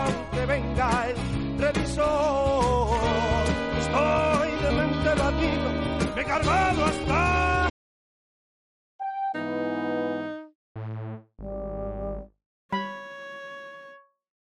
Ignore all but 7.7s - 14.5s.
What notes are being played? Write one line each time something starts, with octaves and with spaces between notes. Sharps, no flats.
G5
G#2 E3 B3 D#4
A2
G#1 G3
G3 C#5 B5